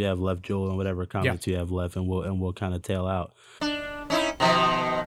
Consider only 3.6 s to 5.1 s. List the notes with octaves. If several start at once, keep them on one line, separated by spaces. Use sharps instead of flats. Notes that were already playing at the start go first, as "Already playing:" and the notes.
D4
C#4 D#4 E4
B2 D#3 F3